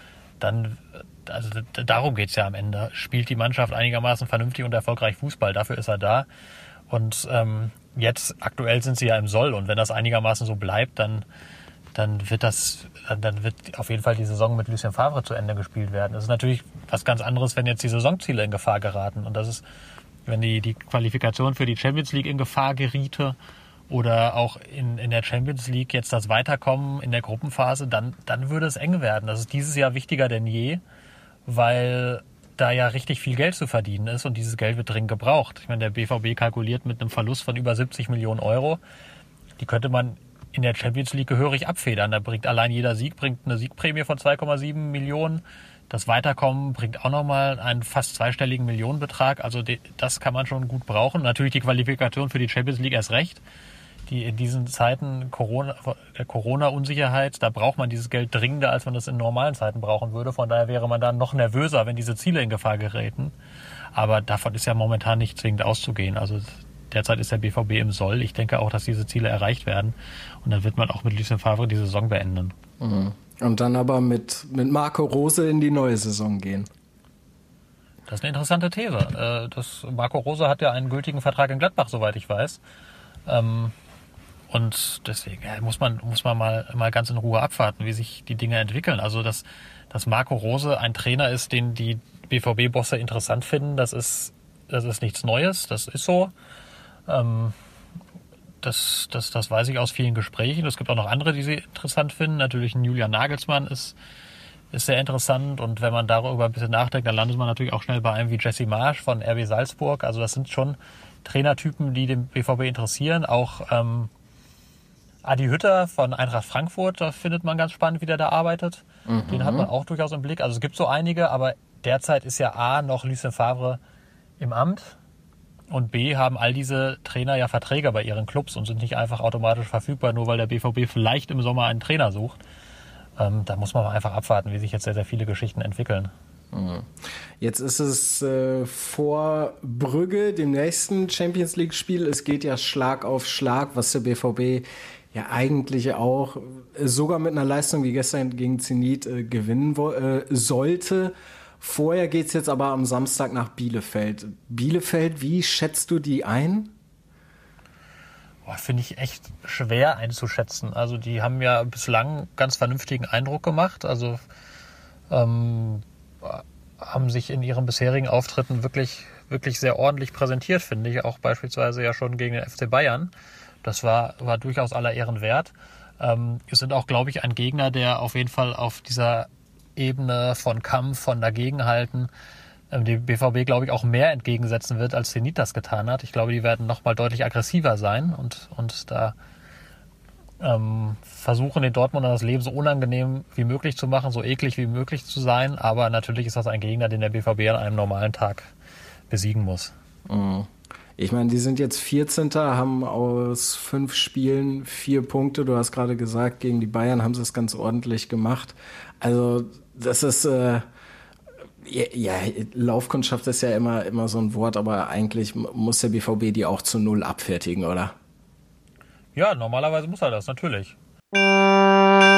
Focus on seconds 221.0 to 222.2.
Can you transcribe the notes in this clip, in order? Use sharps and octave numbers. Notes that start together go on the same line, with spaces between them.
G3 G6 D7 F7
G6 D7 F7